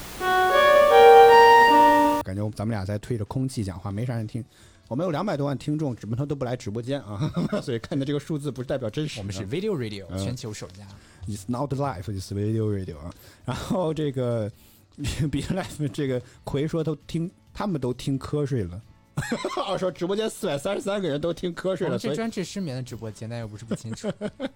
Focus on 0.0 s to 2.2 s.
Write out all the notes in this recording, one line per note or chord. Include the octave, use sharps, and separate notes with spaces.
F#4
C#5 D5
A#4 G5
A#5
D4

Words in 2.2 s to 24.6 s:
感觉咱们俩在推着空气讲话，没啥人听。我们有两百多万听众，只不过他都不来直播间啊，所以看的这个数字不是代表真实。我们是 Video Radio 嗯全球首家，It's not life, it's video radio 啊。然后这个 Be Life 这个奎说都听，他们都听瞌睡了。哦，说直播间四百三十三个人都听瞌睡了，所以专治失眠的直播间，那又不是不清楚。